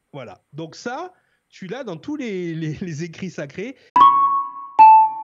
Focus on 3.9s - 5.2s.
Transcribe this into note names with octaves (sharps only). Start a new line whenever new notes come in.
B5
C#6
A5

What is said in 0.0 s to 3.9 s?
Voilà. Donc ça, tu l'as dans tous les, écrits sacrés.